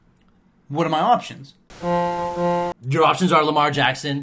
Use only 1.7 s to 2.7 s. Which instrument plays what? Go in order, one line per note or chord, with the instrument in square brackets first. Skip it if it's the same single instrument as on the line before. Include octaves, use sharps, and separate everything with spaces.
[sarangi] F3
F3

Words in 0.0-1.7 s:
What are my options?